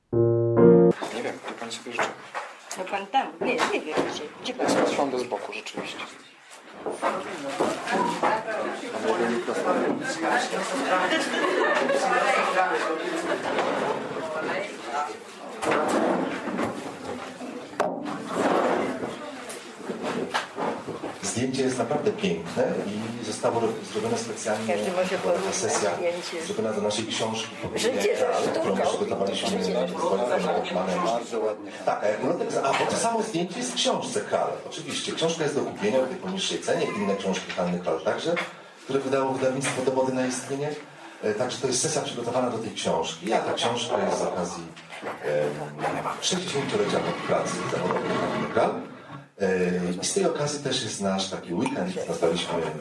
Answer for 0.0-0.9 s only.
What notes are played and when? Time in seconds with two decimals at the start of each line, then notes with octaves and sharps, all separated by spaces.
0.13 A#2
0.57 F3 A#3 C#4 F4